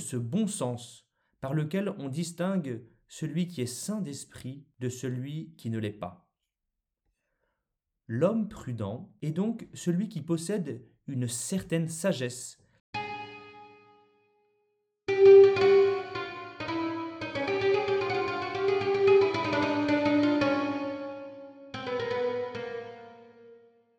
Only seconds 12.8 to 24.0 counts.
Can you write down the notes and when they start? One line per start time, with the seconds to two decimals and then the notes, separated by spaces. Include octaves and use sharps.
12.94 G#4
15.08 G4
15.25 G4
15.44 G4
15.56 F4
15.61 F#4
16.15 F4
16.60 D#4
16.68 E4
17.21 D#4
17.35 C#4
17.48 G4
17.61 G4
17.74 G#4
17.88 G4
18.01 F4
18.10 F#4
18.15 F4
18.28 F4
18.42 F#4
18.55 G4
18.68 G#4
18.81 G4
18.94 G4
19.07 G#4
19.21 E4
19.34 E4
19.44 D#4
19.53 D4
19.62 D#4
19.89 D4
20.05 D#4
20.23 F4
20.41 C#4
21.74 C4
21.87 B3
22.00 A#3
22.11 B3
22.55 A#3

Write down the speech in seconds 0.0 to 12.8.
ce bon sens par lequel on distingue celui qui est saint d'esprit de celui qui ne l'est pas. L'homme prudent est donc celui qui possède une certaine sagesse,